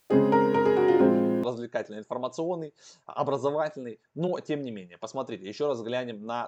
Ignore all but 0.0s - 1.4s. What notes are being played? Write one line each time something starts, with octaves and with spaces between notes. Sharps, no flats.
C#3 G#3 C4 G#4
A#4
A#4
G#4
F#4
F4
A#2 F3 G#3 C4 F4